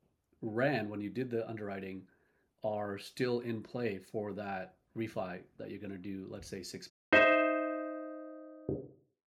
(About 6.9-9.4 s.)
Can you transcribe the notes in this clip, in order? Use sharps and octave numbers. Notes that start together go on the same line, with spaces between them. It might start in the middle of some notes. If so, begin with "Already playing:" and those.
D#4 C5 E5